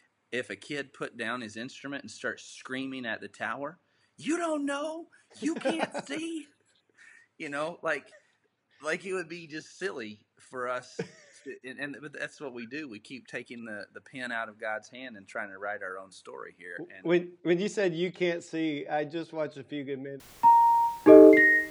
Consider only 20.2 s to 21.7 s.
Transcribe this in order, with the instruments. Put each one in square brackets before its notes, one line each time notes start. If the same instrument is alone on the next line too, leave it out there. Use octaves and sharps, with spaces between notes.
[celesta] A#5
D#4 G4 A4 D#5
A#6 C7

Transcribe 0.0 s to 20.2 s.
if a kid put down his instrument and starts screaming at the tower? You don't know? You can't see? You know, like like it would be just silly for us and, and but that's what we do. We keep taking the, the pen out of God's hand and trying to write our own story here. And when when you said you can't see, I just watched a few good men